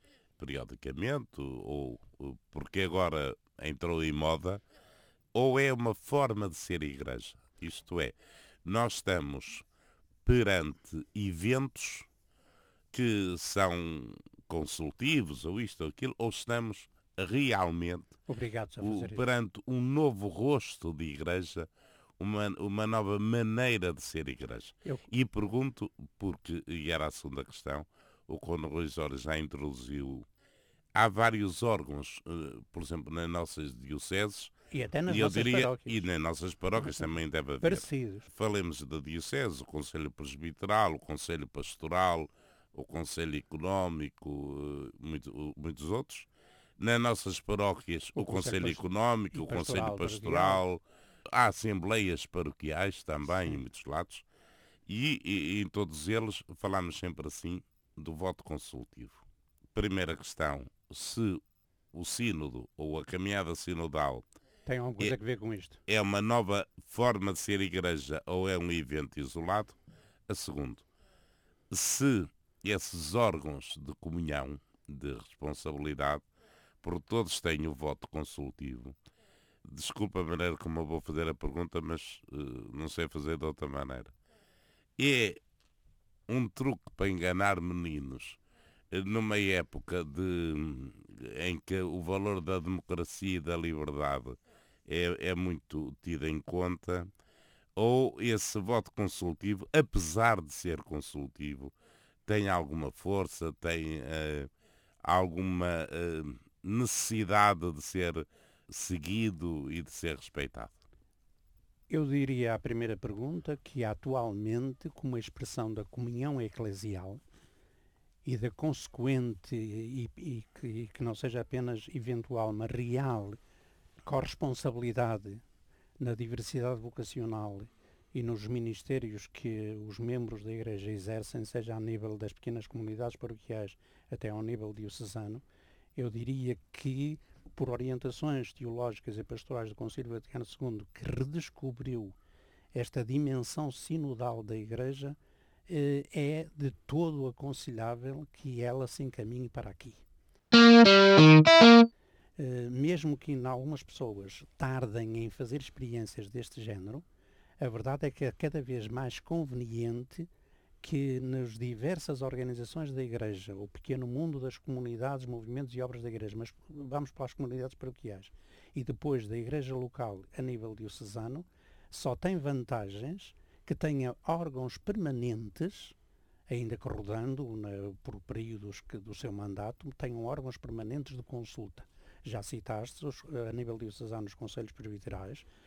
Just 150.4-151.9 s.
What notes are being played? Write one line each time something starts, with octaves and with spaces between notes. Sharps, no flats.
A#3
G3
D#3
E4
A#3